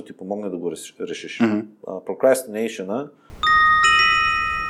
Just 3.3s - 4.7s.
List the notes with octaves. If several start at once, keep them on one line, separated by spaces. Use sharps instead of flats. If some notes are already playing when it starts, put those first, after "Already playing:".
D#6 A#6
E6 A#6 D#7 F#7
B6